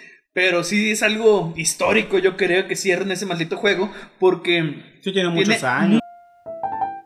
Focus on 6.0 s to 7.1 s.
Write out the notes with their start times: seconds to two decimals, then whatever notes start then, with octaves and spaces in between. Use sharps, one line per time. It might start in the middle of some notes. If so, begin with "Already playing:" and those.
Already playing: F5
6.46 E5
6.63 G5
6.72 A5
6.81 G5